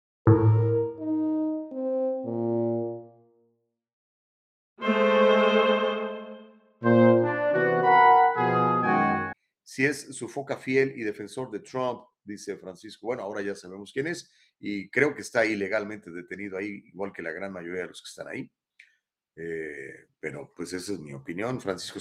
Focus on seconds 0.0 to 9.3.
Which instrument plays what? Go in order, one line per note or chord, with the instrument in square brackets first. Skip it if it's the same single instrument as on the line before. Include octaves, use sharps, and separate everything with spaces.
[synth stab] A2 [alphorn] A#4
[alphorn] D#4
C4
A#2
[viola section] G#3 A3 C5
[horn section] A#2 C5
D4
C3 E3 B3 F#4
A#4 F#5 G5 B5
B2 F3 G#4
F#2 D#3 G#3 F#4 G5 G#5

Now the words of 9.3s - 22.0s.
Si es su foca fiel y defensor de Trump, dice Francisco. Bueno, ahora ya sabemos quién es y creo que está ilegalmente detenido ahí, igual que la gran mayoría de los que están ahí. Eh, pero pues esa es mi opinión, Francisco,